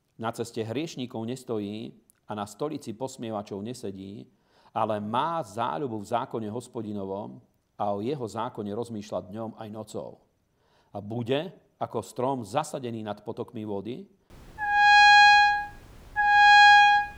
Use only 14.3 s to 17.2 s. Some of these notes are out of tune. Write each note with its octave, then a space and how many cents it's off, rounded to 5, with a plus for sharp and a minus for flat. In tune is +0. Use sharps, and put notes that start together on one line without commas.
G#5 -15
G#5 -15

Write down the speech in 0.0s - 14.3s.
na ceste hriešníkov nestojí a na stolici posmievačov nesedí, ale má záľubu v zákone hospodinovom a o jeho zákone rozmýšľa dňom aj nocou a bude ako strom zasadený nad potokmi vody,